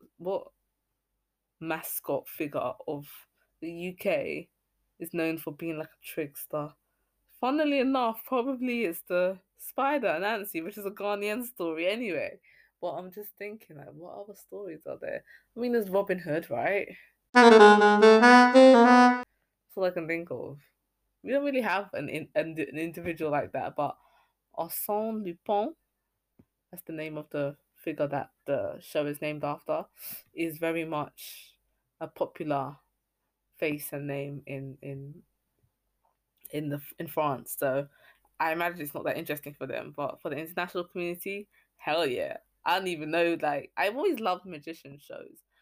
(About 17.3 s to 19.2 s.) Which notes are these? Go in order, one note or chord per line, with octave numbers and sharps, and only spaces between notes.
B3
A#3
A3
G#3
G#3
A3
B3
C4
A#3
B3